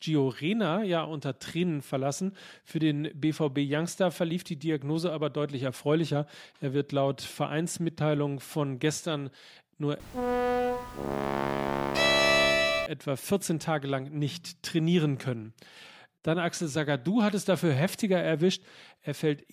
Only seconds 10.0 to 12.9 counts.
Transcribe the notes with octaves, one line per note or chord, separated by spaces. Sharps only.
B3
C#2
D5 E5